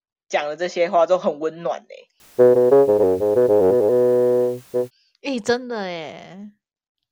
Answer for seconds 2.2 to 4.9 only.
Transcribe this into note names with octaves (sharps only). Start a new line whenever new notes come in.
B2
B2
C#3
G#2
G#2
F#2
G#2
B2
G#2
F#2
B2
G#2
B2
B2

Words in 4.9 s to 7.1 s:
诶，真的诶。